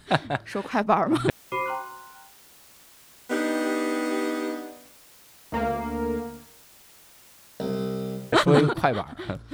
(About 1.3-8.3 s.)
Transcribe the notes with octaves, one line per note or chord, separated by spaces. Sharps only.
F#4 C5 B5 D6 C7 D#7
G5 A#5 C6 F6 F#6
B3 D4 D#4 G4
D2 A#3
C2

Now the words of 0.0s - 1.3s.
说快板吗？